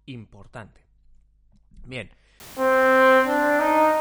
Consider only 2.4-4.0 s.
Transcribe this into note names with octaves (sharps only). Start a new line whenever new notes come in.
C4
D4
D#4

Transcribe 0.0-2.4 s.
importante? Bien,